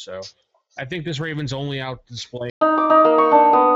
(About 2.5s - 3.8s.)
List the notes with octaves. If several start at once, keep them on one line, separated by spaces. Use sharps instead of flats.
D#4
D6
D#4
A#3
C#6
D4
B3